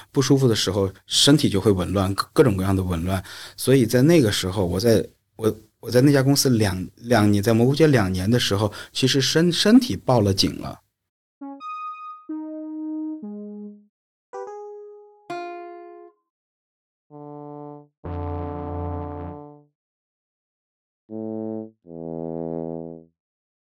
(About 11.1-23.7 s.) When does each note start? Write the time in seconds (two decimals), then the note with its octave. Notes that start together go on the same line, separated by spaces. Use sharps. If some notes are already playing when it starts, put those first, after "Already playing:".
11.41 C#4
11.60 D#6
12.29 D#4
13.22 G#3
14.33 G4 B4
14.47 G#4
15.30 F4
17.12 D3
18.05 F2 D3
21.11 A2
21.87 E2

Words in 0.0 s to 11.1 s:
不舒服的时候，身体就会紊乱，各种各样的紊乱。所以在那个时候，我在我我在那家公司两两年，在蘑菇街两年的时候，其实身身体报了警了，